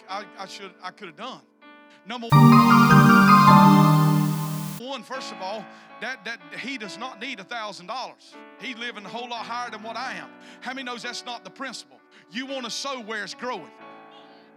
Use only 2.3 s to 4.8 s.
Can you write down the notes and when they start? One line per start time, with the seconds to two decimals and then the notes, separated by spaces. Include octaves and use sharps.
2.32 D3 G3 A#3 A#5 D6
2.52 C6 D#6
2.70 D6 F6
2.89 D3 G3 A#3 D#6 G6
3.09 D6 F6
3.28 C6 D#6
3.47 D#3 G3 D4 A5 C6